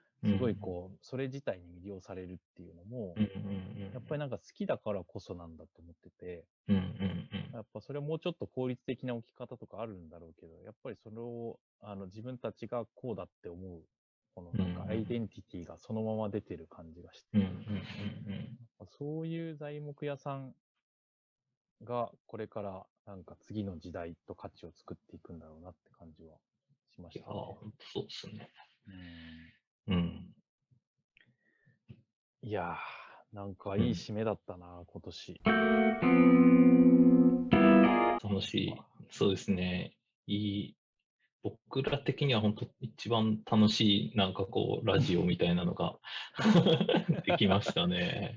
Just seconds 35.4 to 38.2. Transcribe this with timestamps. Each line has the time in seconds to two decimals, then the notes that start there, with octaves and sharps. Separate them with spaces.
35.46 A3 A#3 F#4 G6
36.02 F3 B3 C4
37.53 G3 A#3 B3 E4 F4
37.83 F4 G#4 A#4 D5 D#5